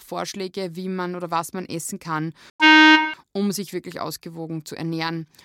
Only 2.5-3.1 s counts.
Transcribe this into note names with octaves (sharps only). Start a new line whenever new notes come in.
D#4